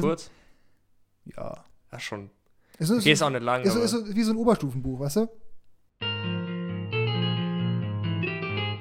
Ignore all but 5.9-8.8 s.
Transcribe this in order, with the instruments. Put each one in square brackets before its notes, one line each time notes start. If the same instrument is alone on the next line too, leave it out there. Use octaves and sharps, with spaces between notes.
[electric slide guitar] G#2 A#4
F3
F3
G#2
A#2 A4
G#4
F3
G#4
F3
A#2
G#2
E3
F#4
E3 G4
G4
G#2
G#4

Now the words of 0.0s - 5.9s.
kurz? Ja. Ja, schon. Es ist, ist auch nicht lang. ist, ist so wie so ein Oberstufenbuch, weißt du?